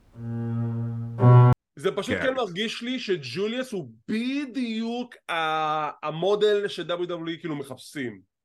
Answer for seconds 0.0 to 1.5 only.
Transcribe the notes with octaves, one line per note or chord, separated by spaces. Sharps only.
A#2
B2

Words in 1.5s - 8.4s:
זה פשוט כן. כן מרגיש לי שג'וליאס הוא בדיוק המודל ש-WWE כאילו מחפשים,